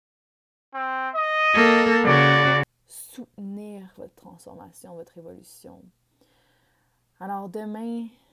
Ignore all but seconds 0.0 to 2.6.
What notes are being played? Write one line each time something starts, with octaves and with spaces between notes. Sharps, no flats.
C4
D#5
A#3 A4
C#3 F#4 D5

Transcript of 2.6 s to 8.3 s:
soutenir votre transformation, votre évolution. Alors demain,